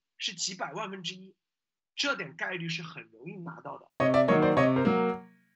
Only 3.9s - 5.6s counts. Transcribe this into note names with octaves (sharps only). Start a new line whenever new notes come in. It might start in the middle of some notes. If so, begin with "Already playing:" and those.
C3 C#5 D#5
D5 E5
D#3 F#3 A#3 C#5 D#5
C5 D5
C3 C#5 D#5
A#4 C5
F#3 A#3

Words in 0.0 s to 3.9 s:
是几百万分之一，这点概率是很容易拿到的。